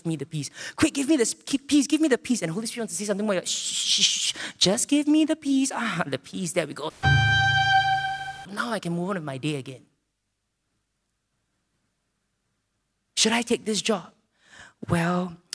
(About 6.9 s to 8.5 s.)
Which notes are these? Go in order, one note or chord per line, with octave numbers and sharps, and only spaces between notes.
E2 A2 C#3 G5